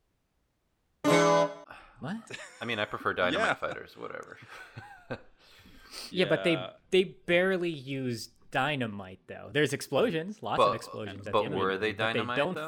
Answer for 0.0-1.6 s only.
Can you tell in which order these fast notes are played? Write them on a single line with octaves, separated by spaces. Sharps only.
D4 G#3 E3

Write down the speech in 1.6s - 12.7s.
What? I mean, I prefer Dynamite Yeah. Fighters, whatever. Yeah, but they they barely use dynamite though. There's explosions, lots But- of explosions. at but the end of were it, they but dynamite, They don't though?